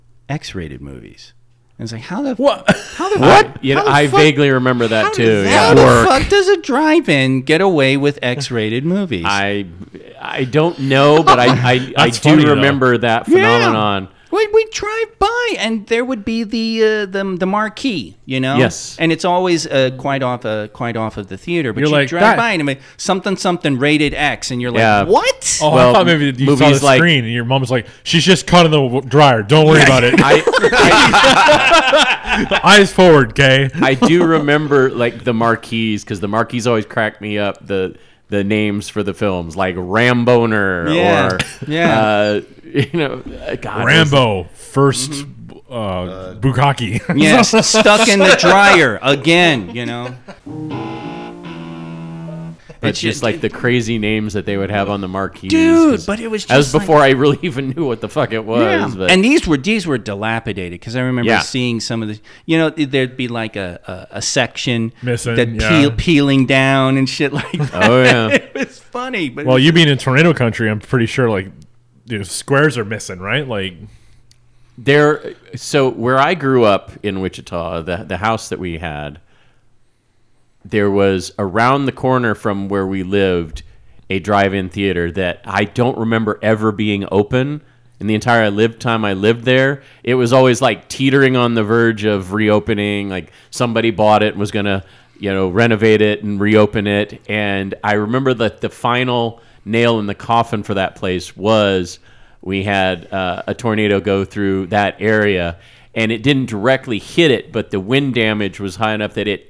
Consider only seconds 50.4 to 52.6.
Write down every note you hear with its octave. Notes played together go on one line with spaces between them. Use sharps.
B1 D#3
C2 A2 A#3 G#4
F3 D4
E2 E3
D#5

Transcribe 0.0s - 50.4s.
X-rated movies. And it's like how the What? how the I, you know, the I fuck- vaguely remember that too. How Yeah. the fuck does a drive-in get away with X-rated movies? I I don't know, but I I, I That's funny, do though. remember that Yeah. Phenomenon. We we drive by and there would be the uh, the the marquee, you know. Yes. And it's always uh, quite off uh, quite off of the theater, but You're you like, drive "That- by and it something something rated X, and you're like, Yeah. what? Oh, Well, I thought maybe you saw movies the like- screen and your mom was like, "She's just caught in the w- dryer. Don't worry about it. I, Eyes forward, okay." I do remember like the marquees because the marquees always cracked me up. The the names for the films like Ramboner Yeah. or Yeah. uh, you know uh, God, Rambo first Mm-hmm. uh, Bukaki. Yes, stuck in the dryer again, you know.